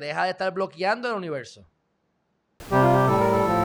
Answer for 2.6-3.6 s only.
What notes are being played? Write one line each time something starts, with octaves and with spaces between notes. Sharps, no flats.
C3 G3 G4
F4
G4
A2 G3 A4
A#4
A4
A2 F3